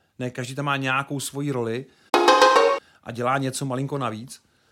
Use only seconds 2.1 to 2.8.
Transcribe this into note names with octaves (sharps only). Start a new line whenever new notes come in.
F4 G#4
G#4 C5
G#4 C5
A#4 C#5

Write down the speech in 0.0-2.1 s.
Ne, každý tam má nějakou svoji roli